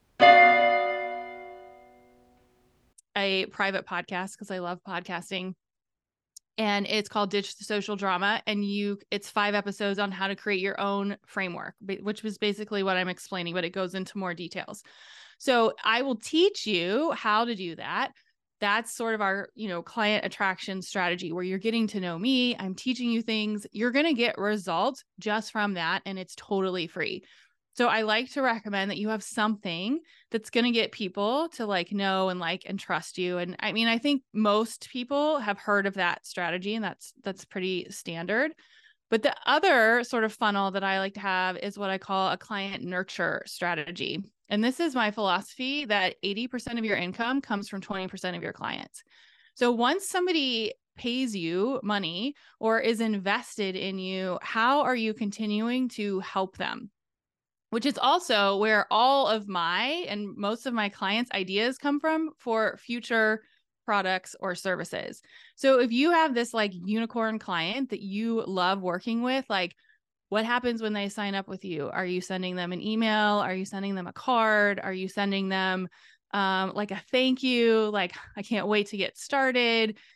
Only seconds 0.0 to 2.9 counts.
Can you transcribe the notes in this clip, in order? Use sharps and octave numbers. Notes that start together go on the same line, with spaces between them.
B3 F#4 D5 F5